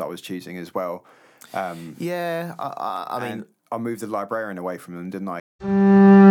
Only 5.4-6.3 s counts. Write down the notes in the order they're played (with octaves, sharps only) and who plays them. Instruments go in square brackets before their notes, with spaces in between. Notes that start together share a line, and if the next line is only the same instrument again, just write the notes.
[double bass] G3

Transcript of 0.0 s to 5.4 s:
was choosing as well. Yeah, I, I, I mean, I moved the librarian away from them, didn't I?